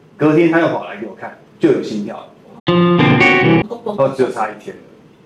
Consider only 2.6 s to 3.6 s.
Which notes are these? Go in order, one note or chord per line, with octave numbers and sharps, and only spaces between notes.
F3
B2 D3 A#3 C4
F#4 G4 C#5
C2 E3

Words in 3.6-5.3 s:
哦，只有差一天，